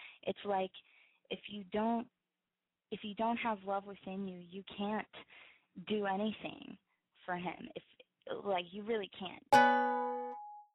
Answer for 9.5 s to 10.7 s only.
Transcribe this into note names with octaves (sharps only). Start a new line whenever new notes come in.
B3 B4 C#5 G#5